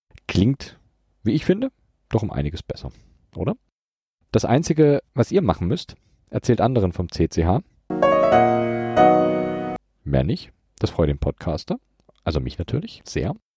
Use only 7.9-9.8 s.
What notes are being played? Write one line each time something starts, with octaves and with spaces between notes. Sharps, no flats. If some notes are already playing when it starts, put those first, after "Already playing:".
Already playing: D#3 F#3 A#3
C#5
D#5
E5
A#2 A#3 D#5 F#5
D#3 F#3 B3 D#5 F#5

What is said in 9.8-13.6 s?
Mehr nicht. Das freut den Podcaster. Also mich natürlich sehr.